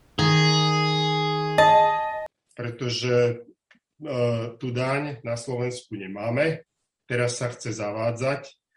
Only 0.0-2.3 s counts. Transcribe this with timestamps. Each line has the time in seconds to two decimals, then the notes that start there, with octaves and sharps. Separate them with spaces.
0.19 D#3 G#4
1.58 D#5 A5